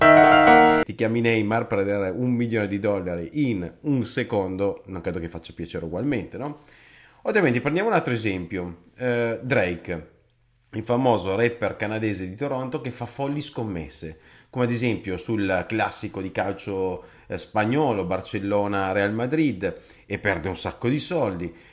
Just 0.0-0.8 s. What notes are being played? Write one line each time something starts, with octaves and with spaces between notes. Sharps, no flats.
D#3 E5
F#5
D#3
F5
A#3 F#5